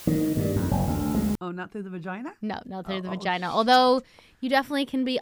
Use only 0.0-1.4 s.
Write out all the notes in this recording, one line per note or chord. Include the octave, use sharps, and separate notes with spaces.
D#3
G2
F2
F#1
D2
G#3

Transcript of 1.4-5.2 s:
oh, not through the vagina. No, not through the Oh, vagina. Although you definitely can be.